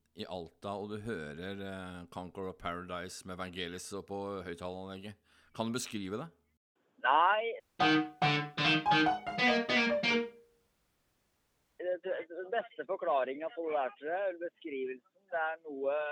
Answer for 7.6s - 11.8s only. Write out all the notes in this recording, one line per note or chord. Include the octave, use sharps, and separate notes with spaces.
D#3 F#5
D3 F#5
D3
D#3 F5
G#5
D#3
F#5
F5
B3
A#3 D#5
B3 D#5
A#3
D5
A#3
A#4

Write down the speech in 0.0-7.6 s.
i Alta og du hører eh, Conquer of Paradise med Vangelis på høyttaleranlegget. Kan du beskrive det? Nei,